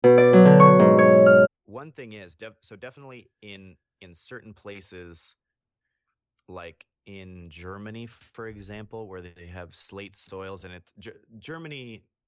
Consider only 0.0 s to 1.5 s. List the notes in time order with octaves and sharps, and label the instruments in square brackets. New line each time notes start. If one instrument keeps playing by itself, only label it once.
[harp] B2
D5
F#3
D3
C#6
G#2
C#5
F6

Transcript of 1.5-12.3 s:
one thing is so definitely in in certain places, like in Germany, for example, where they have slate soils, and it G- Germany